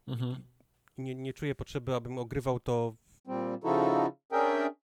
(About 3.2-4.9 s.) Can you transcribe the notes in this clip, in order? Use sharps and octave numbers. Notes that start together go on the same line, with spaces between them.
A#2 G3 C4
C#3 F3 D#4 E4 F#4 A4
C#4 D4 G#4 A#4 E5 G5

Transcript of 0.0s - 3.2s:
Mhm i nie, nie czuję potrzeby, abym ogrywał to,